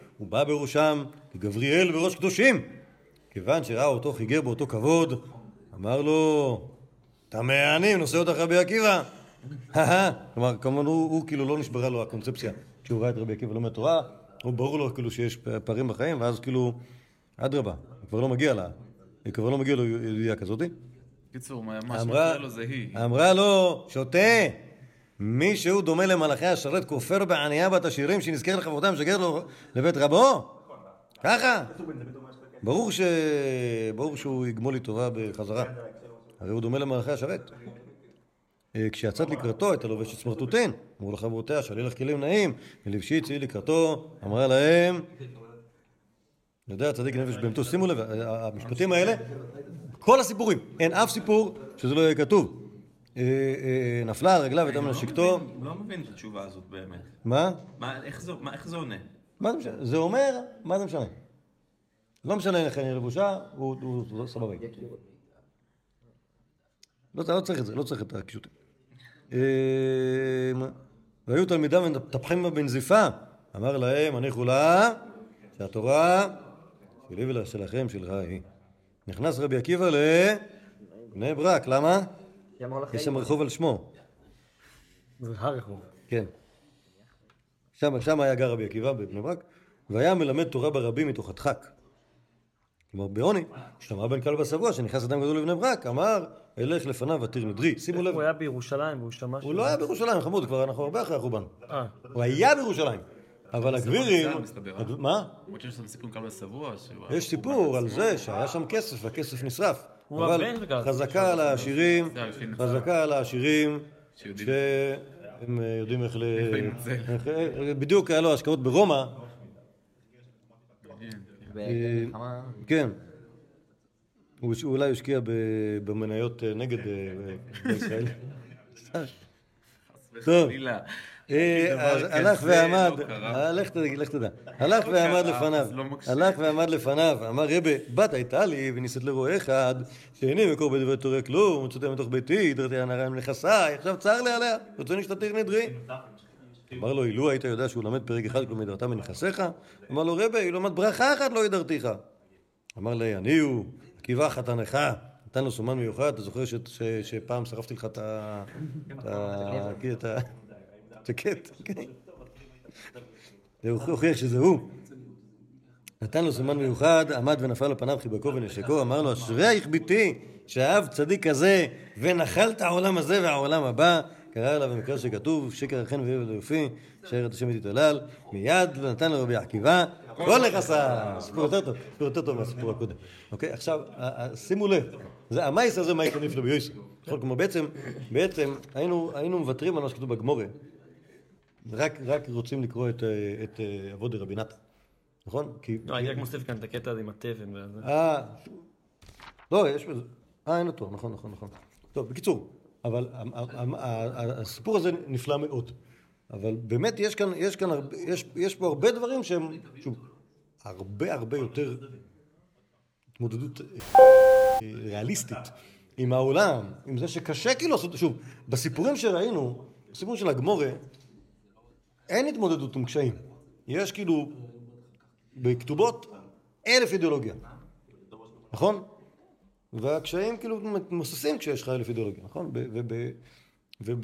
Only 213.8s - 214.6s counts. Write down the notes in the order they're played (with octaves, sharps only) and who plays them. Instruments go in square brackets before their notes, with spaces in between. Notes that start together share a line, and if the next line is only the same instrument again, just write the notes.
[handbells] C5 G5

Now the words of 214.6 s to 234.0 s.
ריאליסטית עם העולם, עם זה שקשה כאילו לעשות, שוב, בסיפורים שראינו, בסיפור של הגמורה, אין התמודדות עם קשיים. יש כאילו, בכתובות, אלף אידיאולוגיה. נכון? והקשיים כאילו מתמוססים כשיש לך אלף אידיאולוגיה, נכון?